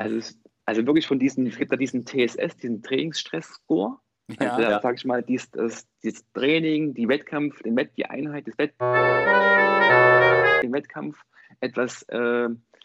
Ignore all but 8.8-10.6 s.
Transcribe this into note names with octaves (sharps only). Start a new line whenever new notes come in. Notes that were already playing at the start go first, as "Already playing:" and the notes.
Already playing: B2
C#2 A4
G3 A#4
B4
A#4
C#2 A4
A#4
B2 A4
D#2 A#4
A4
G#4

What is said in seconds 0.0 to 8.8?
Also, es, also wirklich von diesen, es gibt da diesen TSS, diesen Trainingsstress-Score. Ja, also, ja. sag ich mal, dies, das, dieses Training, die Wettkampf, den Wett, die Einheit, das Wett,